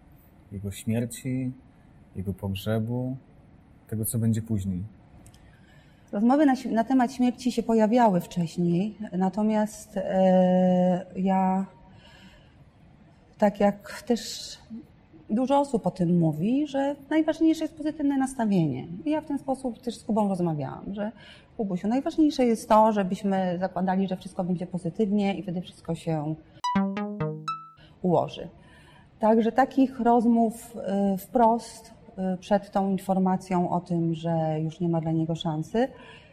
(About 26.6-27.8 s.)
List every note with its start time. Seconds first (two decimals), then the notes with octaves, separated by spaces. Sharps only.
26.64 B5
26.75 G3
26.97 G#3
27.20 D#3
27.48 E6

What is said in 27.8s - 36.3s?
ułoży. Także takich rozmów y, wprost y, przed tą informacją o tym, że już nie ma dla niego szansy,